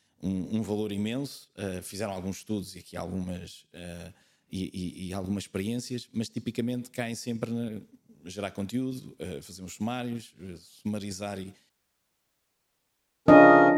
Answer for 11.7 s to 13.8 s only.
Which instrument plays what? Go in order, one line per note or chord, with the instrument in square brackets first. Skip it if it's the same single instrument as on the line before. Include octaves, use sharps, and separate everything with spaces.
[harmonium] C#3 C#4 A#4 [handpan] F3 D4 D#5